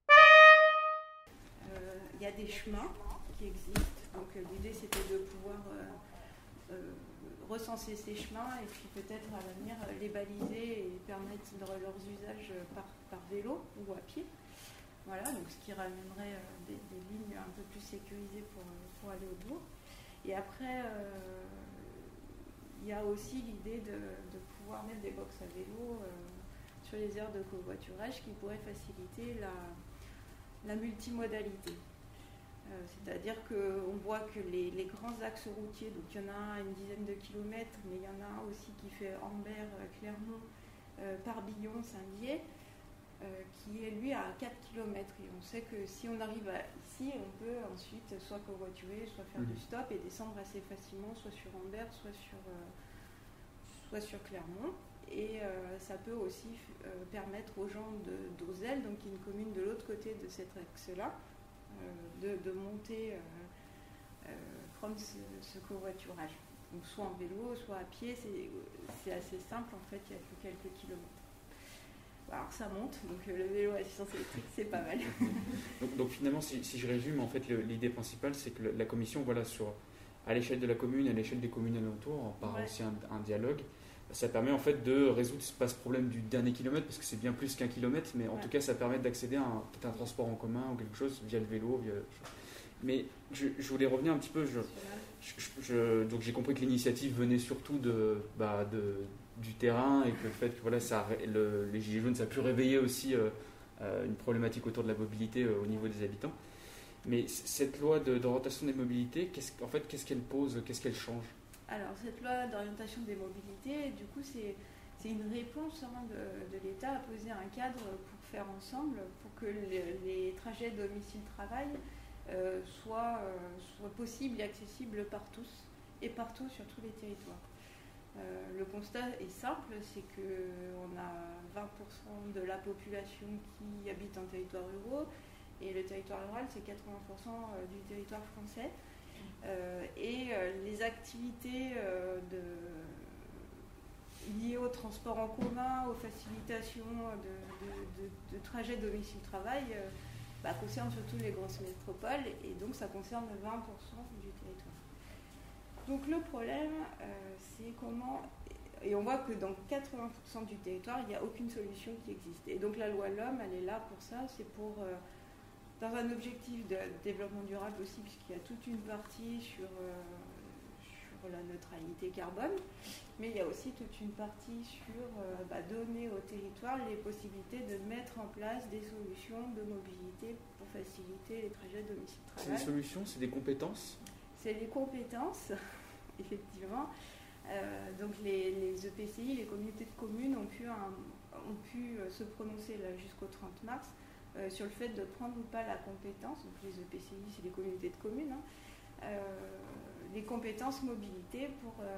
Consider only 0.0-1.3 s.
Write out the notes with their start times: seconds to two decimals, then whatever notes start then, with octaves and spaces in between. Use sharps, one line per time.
0.10 D5
0.17 D#5